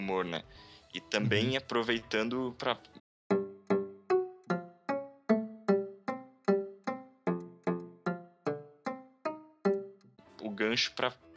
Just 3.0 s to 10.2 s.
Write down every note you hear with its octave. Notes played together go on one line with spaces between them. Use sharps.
G2
G2
F#4
F3
C#4
A3
G3
C4
G3
C4
F2
F2
F3
D3
C4
D#4
G3